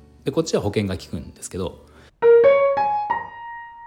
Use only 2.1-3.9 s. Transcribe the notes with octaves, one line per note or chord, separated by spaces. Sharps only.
A#4
C#5
G#5
A#5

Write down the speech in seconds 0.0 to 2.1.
でこっちは保険が効くんですけど